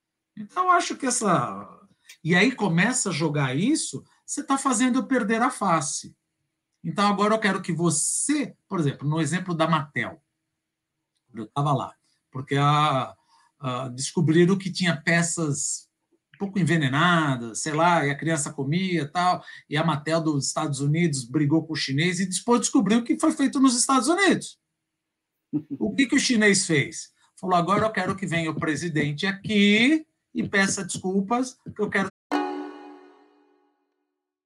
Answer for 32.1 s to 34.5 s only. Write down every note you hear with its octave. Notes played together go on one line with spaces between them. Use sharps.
D4 F#4 G#4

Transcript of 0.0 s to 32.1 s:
Então, acho que essa e aí começa a jogar isso, você está fazendo eu perder a face. Então agora eu quero que você, por exemplo, no exemplo da Mattel, eu estava lá, porque a, a, descobriram que tinha peças um pouco envenenadas, sei lá, e a criança comia tal, e a Mattel dos Estados Unidos brigou com o chinês e depois descobriu que foi feito nos Estados Unidos. O que, que o chinês fez? Falou: agora eu quero que venha o presidente aqui e peça desculpas, que eu quero